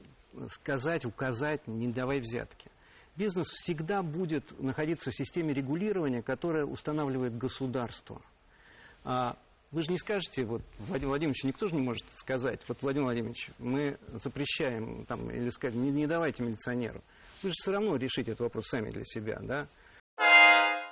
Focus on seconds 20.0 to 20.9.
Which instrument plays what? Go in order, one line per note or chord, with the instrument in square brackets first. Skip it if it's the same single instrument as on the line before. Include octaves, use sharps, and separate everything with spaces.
[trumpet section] D#4 G#4 B4 C5 F5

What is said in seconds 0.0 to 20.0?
сказать, указать, не давай взятки бизнес всегда будет находиться в системе регулирования, которая устанавливает государство. А вы же не скажете, вот Владимир Владимирович никто же не может сказать, вот Владимир Владимирович, мы запрещаем там, или сказать, не, не давайте милиционеру. Вы же все равно решите этот вопрос сами для себя, да?